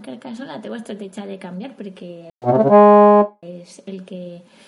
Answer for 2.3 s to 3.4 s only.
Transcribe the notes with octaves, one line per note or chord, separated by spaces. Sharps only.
B2
C3
A3
C#3
G#3